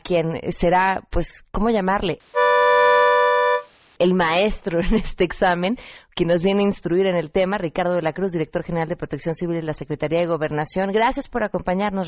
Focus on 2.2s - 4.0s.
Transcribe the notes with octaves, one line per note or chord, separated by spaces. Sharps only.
B4 D5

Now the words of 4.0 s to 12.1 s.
El maestro en este examen, quien nos viene a instruir en el tema, Ricardo de la Cruz, director general de Protección Civil de la Secretaría de Gobernación. Gracias por acompañarnos,